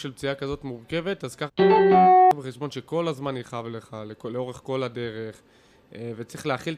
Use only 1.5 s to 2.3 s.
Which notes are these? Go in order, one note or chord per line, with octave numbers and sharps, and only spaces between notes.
F#3 G4
A4
F#3 G4
F#2 F#4